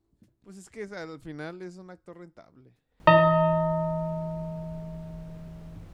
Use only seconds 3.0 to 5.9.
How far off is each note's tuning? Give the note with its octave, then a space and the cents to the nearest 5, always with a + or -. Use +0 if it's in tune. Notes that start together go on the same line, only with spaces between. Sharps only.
E3 +0 D#5 +20 A#5 -35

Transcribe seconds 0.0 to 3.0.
Pues es que al final es un actor rentable.